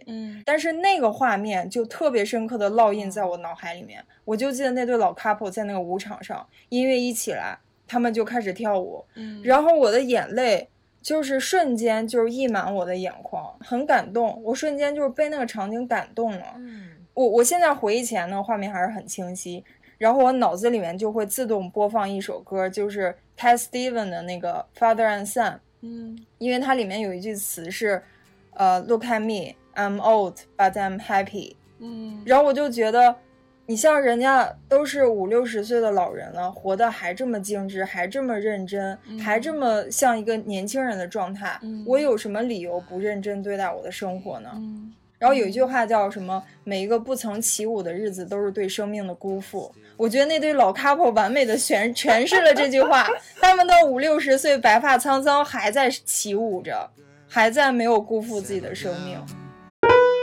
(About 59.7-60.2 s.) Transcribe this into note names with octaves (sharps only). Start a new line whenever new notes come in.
A#4
B4